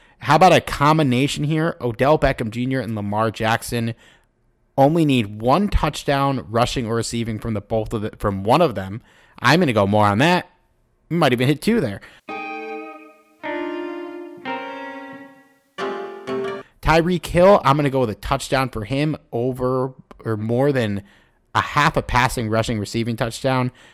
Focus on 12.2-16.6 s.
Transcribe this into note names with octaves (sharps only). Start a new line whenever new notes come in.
A3 D#4 G#4 A4 G5
D4 D#4 F4
C4 C#4 A#4 C5
G#3 A3 C4 F4 G4 D5
C3 A3
A#3 D5